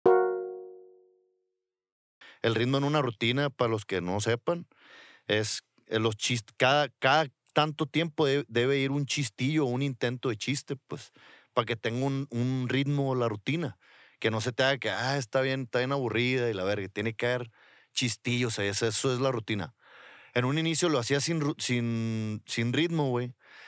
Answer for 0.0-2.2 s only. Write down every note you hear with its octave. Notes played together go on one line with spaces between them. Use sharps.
F#4 A#4 F5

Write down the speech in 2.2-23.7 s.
El ritmo en una rutina, para los que no sepan, es eh, los chistes. Cada, cada tanto tiempo de- debe ir un chistillo un intento de chiste, pues, para que tenga un, un ritmo la rutina. Que no se te haga que, ah, está bien, está bien aburrida y la verga. Tiene que haber chistillos, eso, eso es la rutina. En un inicio lo hacía sin, sin, sin ritmo, güey.